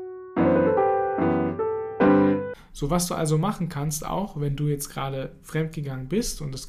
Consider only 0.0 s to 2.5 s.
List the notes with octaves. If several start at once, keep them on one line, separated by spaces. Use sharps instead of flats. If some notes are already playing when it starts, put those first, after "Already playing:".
Already playing: F#4
F#2 E3 B3 D4
C5
B4
A4
G4
F#2 E3 B3
A4
G2 D3 G3 C4 G4 B4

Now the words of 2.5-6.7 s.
So, was du also machen kannst, auch wenn du jetzt gerade fremdgegangen bist und das